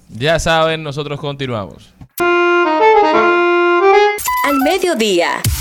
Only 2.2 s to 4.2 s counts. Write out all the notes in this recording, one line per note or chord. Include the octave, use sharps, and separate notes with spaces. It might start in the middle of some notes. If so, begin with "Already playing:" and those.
Already playing: F4
D#4
A4
G#4
D#4
A3 F4
G4
G#4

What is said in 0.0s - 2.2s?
Ya saben, nosotros continuamos.